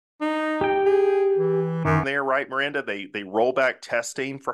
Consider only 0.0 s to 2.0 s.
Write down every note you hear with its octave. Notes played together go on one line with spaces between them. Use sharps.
D#4
G4 G5
G#4
E3
F#2 D#3